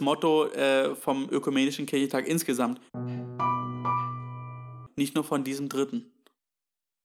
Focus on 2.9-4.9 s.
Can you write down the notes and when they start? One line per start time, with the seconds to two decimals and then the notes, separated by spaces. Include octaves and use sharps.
2.94 B2
3.17 B2
3.39 B2 B5 D6
3.63 B2
3.84 B2 B5 D6